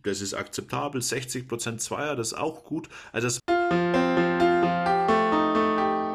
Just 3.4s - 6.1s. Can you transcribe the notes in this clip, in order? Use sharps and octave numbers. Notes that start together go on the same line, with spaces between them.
F4
F3
C4
F3
F4
F3
G4
A3
D#4
A3
G4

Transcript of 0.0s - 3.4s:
das ist akzeptabel, 60 Prozent Zweier, das ist auch gut. Also es